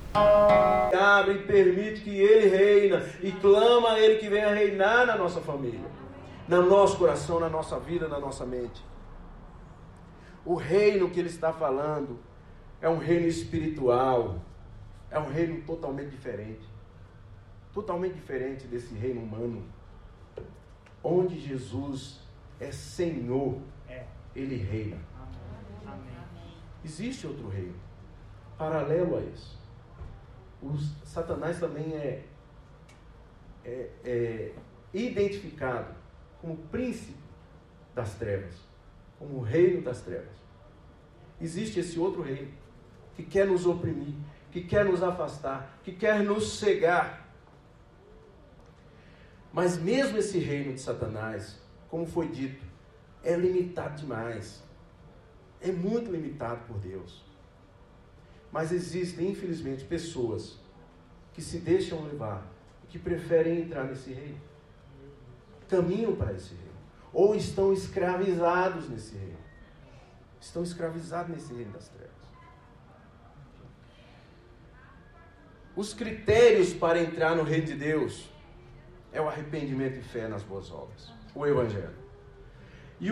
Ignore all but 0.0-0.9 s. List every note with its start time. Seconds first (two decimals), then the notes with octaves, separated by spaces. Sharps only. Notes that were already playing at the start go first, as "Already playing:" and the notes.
0.15 G#3
0.49 F#3